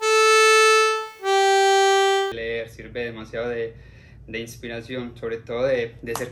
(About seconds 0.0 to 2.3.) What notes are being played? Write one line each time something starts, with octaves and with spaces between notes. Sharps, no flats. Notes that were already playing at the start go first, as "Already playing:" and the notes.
A4
G4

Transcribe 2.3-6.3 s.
leer. Sirve demasiado de, de inspiración, sobre todo de, de, ser